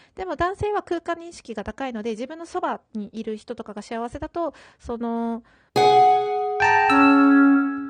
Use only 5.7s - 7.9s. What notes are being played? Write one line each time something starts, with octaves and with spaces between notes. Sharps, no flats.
G#4 F#5
G5 A5 A#5
C#4 E6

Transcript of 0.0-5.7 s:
でも男性は空間認識が高いので、自分のそばにいる人とかが幸せだと、その、